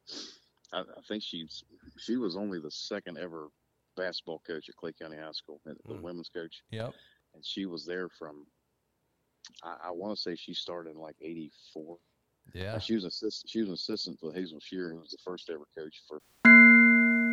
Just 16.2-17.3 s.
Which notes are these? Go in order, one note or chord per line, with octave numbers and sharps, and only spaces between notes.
A#3 F#6 C7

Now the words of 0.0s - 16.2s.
I, I think she's she was only the second ever basketball coach at Clay County High School, the Hmm. women's coach, yep. and she was there from. I, I want to say she started in like '84. Yeah. She was assistant. She was an assistant for Hazel Shear, who was the first ever coach for a